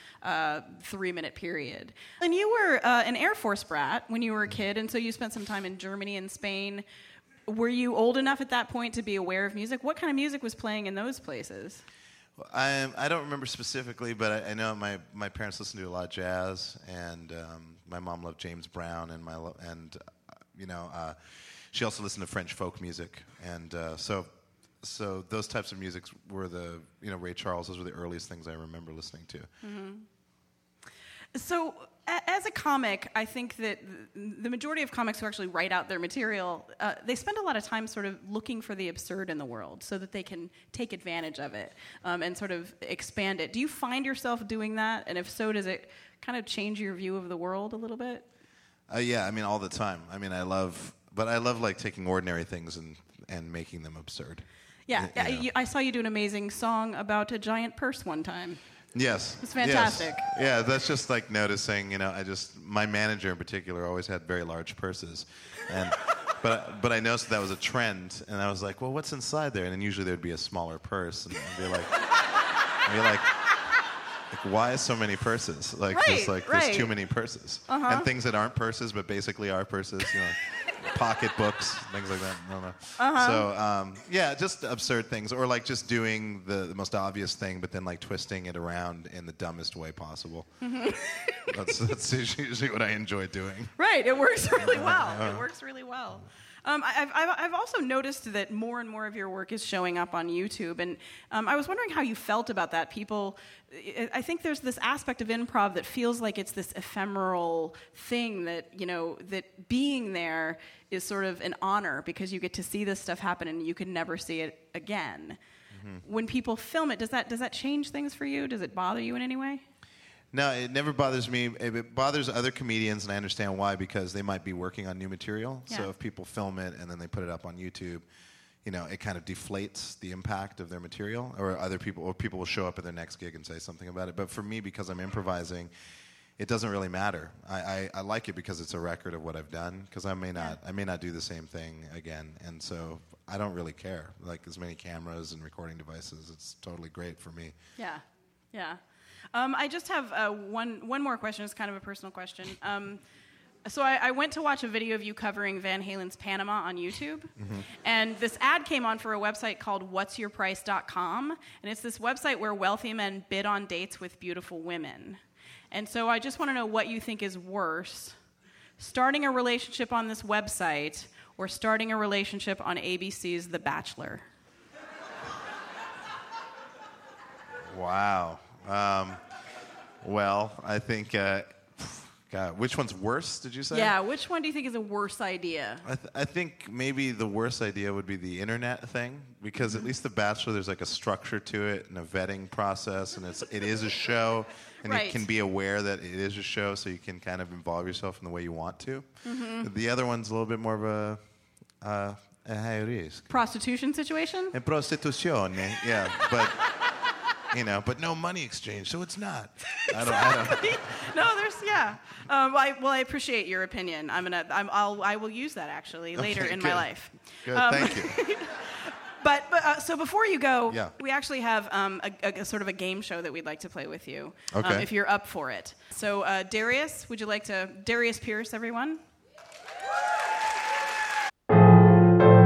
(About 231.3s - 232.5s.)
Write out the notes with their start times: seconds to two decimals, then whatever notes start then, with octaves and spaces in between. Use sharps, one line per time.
231.49 A2 F3 G#4
231.85 F4
232.20 A2 F3 A4 C5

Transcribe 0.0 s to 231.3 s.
uh, three minute period. And you were uh, an Air Force brat when you were a kid, and so you spent some time in Germany and Spain. Were you old enough at that point to be aware of music? What kind of music was playing in those places? I, I don't remember specifically, but I, I know my, my parents listened to a lot of jazz, and um, my mom loved James Brown, and my and uh, you know uh, she also listened to French folk music, and uh, so so those types of music were the you know Ray Charles. Those were the earliest things I remember listening to. hmm So, as a comic, I think that the majority of comics who actually write out their material, uh, they spend a lot of time sort of looking for the absurd in the world so that they can take advantage of it um, and sort of expand it. Do you find yourself doing that? And if so, does it kind of change your view of the world a little bit? Uh, yeah, I mean all the time. I mean I love, but I love like taking ordinary things and and making them absurd. Yeah, You know. you, I saw you do an amazing song about a giant purse one time. Yes. It's fantastic. Yes. Yeah, that's just like noticing, you know, I just my manager in particular always had very large purses. And but but I noticed that was a trend and I was like, "Well, what's inside there?" And then usually there'd be a smaller purse and I'd be like I'd be like like why so many purses? Like Right, there's like right. there's too many purses. Uh-huh. And things that aren't purses but basically are purses, you know. Pocketbooks, things like that. I don't know. Uh-huh. So um, yeah, just absurd things, or like just doing the, the most obvious thing, but then like twisting it around in the dumbest way possible. that's that's usually what I enjoy doing. Right, it works really well. Uh-huh. It works really well. Um, I've, I've, I've also noticed that more and more of your work is showing up on YouTube, and um, I was wondering how you felt about that. People, I I think there's this aspect of improv that feels like it's this ephemeral thing that you know that being there is sort of an honor because you get to see this stuff happen and you can never see it again. When people film it, does that does that change things for you? Does it bother you in any way? No, it never bothers me. It bothers other comedians, and I understand why because they might be working on new material. Yeah. So if people film it and then they put it up on YouTube, you know, it kind of deflates the impact of their material, or other people, or people will show up at their next gig and say something about it. But for me, because I'm improvising, it doesn't really matter. I, I, I like it because it's a record of what I've done. Because I may not, I may not do the same thing again, and so I don't really care. Like as many cameras and recording devices, it's totally great for me. Yeah, yeah. Um, I just have uh, one one more question. It's kind of a personal question. Um, So I, I went to watch a video of you covering Van Halen's Panama on YouTube, and this ad came on for a website called whatsyourprice.com, and it's this website where wealthy men bid on dates with beautiful women. And so I just want to know what you think is worse, starting a relationship on this website or starting a relationship on ABC's The Bachelor. Wow. Um, well, I think. Uh, God, which one's worse? Did you say? Yeah, which one do you think is a worse idea? I, th- I think maybe the worst idea would be the internet thing because at least The Bachelor, there's like a structure to it and a vetting process, and it's it is a show, and Right. you can be aware that it is a show, so you can kind of involve yourself in the way you want to. Mhm. The other one's a little bit more of a uh, a high risk. Prostitution situation? And prostituzione, yeah, but you know, but no money exchange, so it's not. I don't. I don't no, there's yeah. Um, I, well, I appreciate your opinion. I'm gonna. I'm, I'll. I will use that actually later Okay, in my life. Good, Um, thank you. But, but uh, so before you go, Yeah. we actually have um, a, a, a sort of a game show that we'd like to play with you, um, Okay. if you're up for it. So uh, Darius, would you like to Darius Pierce, everyone?